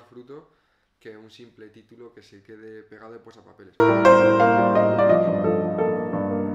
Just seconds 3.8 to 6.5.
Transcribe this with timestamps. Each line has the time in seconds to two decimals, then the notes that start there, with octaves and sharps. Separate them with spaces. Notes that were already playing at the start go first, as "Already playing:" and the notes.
Already playing: A2 A#4
3.88 G3
4.05 G3 C5
4.22 A2
4.40 A#3 F5
4.58 G3
4.74 A2 D#5
4.92 G3
4.99 D5
5.09 F3 D#5
5.27 G2
5.44 F3 A4
5.61 F3
5.78 A#3 A4
5.96 A#3
6.13 G2
6.31 A#3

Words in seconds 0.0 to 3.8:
fruto que un simple título que se quede pegado de papeles.